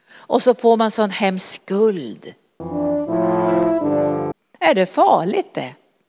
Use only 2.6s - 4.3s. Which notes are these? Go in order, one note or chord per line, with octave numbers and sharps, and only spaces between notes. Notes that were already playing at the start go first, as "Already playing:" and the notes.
Already playing: F2 E3
D4
A2 F3 E4
E4
G2 D3 F3 D4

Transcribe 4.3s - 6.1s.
Är det farligt det?